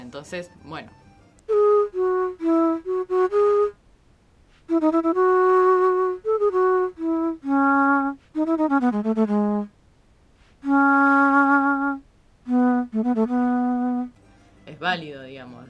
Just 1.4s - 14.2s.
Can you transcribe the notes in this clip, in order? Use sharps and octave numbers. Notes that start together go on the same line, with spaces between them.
A4
G#4
F#4
E4
F#4
F#4
G#4
E4
D#4
E4
E4
F#4
A4
G#4
F#4
E4
C#4
D#4
E4
D#4
C#4
B3
G#3
A3
A3
G#3
C#4
B3
A3
B3
A3
B3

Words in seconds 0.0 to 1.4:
Entonces, bueno,